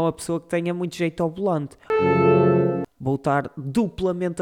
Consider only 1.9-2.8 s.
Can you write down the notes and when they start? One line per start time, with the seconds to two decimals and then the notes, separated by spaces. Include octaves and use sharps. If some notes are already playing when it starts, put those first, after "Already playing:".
Already playing: A4
2.01 F#2 C#3 F3 A3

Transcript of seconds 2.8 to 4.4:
vou estar duplamente